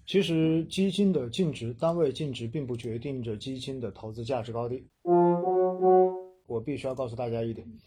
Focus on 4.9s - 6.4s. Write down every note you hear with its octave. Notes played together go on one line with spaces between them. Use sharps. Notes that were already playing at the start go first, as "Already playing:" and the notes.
F3 F4
F#3 F#4
F#3 F#4